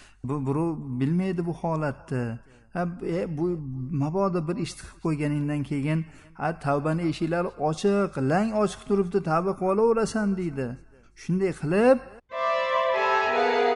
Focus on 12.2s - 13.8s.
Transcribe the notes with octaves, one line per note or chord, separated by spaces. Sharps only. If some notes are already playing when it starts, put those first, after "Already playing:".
C5 D5 E5 B5
G4 A4 E5 G#5 A#5 B5
B3 G#4 A#4 B4 F5 F#5